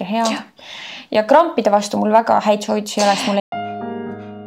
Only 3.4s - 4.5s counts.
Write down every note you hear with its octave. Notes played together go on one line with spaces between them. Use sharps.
G#2 F5
G3 A#3
G#2